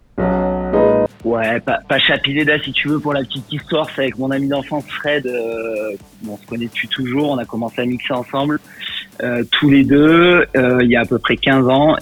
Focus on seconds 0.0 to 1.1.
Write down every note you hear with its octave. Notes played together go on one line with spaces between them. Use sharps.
B1 B2 F#3 C#4
A#2 G#3 D#4 G#4 B4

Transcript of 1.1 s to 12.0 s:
ouais, pas, pas Chapineda si tu veux pour la petite histoire. C'est avec mon ami d'enfance Fred. Euh, on se connaît depuis toujours. On a commencé à mixer ensemble. euh, tous les deux, euh, il y a à peu près 15 ans.